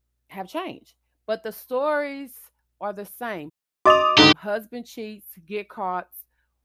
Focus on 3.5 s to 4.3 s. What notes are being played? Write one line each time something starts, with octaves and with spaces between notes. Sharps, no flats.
F#4 D#5 D6 D#6 F7
D#2 G#2 D3 G4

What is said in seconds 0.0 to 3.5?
have changed, but the stories are the same.